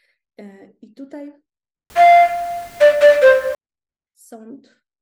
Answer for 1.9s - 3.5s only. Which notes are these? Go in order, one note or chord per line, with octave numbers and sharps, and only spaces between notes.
F5
D5
D5
C5